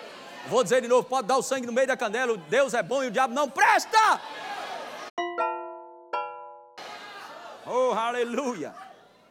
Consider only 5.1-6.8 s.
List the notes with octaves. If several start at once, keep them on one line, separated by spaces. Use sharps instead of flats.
F4 F5 C6
B4 E5 A5 B5
B4 D5 G#5 B5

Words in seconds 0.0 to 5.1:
Vou dizer de novo: pode dar o sangue no meio da canela, Deus é bom e o diabo não presta.